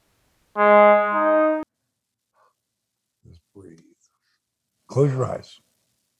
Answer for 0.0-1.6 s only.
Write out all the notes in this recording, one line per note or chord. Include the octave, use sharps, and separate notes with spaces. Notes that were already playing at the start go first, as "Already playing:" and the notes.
G#3
D#4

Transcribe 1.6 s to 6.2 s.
Just breathe. Close your eyes.